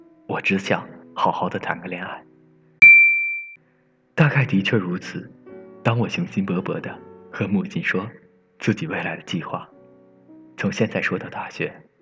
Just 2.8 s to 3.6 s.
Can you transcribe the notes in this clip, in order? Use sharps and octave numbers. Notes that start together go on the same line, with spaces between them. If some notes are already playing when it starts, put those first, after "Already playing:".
D7